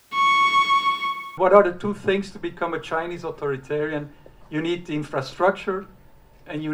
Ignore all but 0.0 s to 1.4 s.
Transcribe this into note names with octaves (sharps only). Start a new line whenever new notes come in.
C#6